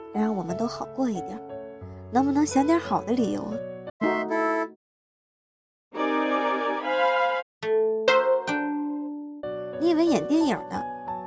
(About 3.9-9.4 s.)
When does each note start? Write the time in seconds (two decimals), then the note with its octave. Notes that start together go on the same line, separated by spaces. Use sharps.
4.01 A3 D#4 F#4 E5 C6
4.30 E4 A4
5.95 C4 D#4 G4 A#4 D5 G#5
6.83 C5 F5 G#5 B5
7.63 A3
8.08 F#4 A#4 C5 E5
8.47 D4 G5